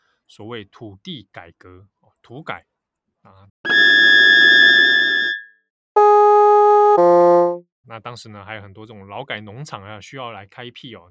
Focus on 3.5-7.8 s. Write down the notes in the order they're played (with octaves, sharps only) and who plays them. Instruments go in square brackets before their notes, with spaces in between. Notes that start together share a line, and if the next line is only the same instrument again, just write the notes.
[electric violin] G#6 A6
[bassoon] G#4
F3